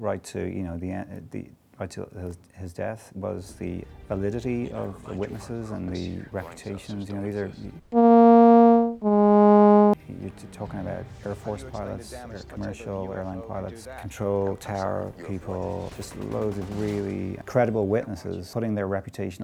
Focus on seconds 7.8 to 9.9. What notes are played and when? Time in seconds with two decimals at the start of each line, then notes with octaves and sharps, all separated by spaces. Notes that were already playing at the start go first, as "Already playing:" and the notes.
7.95 A#3
9.04 G#3